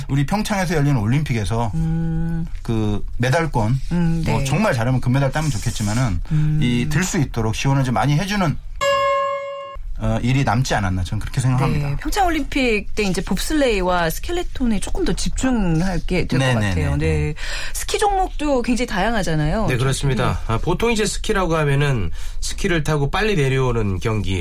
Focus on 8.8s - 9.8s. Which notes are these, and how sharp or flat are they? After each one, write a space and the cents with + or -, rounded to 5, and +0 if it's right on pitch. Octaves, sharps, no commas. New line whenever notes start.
C#5 +15 C6 +45